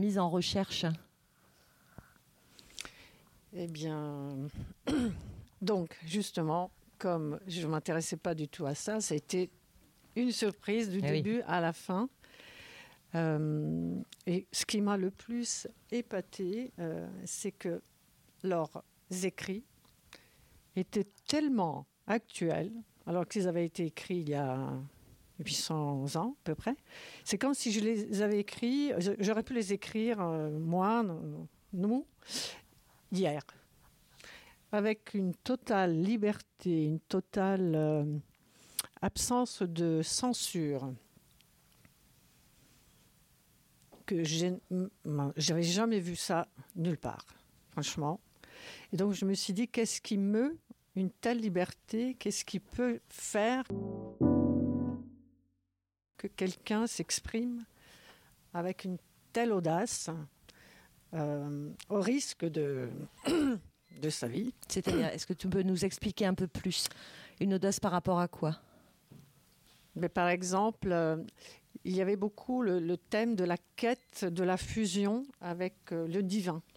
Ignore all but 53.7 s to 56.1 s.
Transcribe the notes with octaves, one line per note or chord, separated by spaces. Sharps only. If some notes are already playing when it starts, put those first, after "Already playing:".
Already playing: A1 A2 G3
F#1 F#2 E3 B3 D4